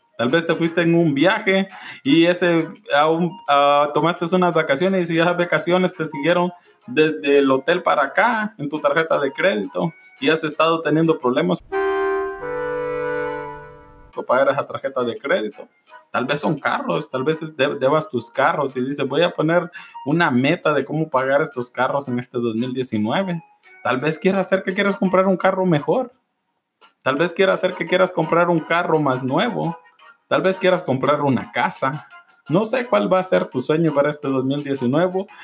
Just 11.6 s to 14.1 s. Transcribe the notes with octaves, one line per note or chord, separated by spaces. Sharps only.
D#4 F4 G4
D3 A4 B4